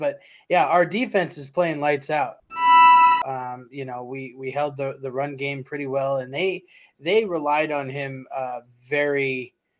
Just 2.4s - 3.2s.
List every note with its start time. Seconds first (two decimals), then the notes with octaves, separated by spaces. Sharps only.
2.54 B5 E6